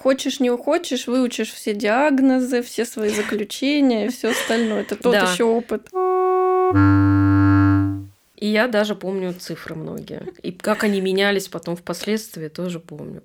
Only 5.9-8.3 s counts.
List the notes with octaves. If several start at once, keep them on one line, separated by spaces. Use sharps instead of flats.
F#4
G2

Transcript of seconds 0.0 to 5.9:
Хочешь, не хочешь, выучишь все диагнозы, все свои заключения и все остальное. Это тот да. еще опыт.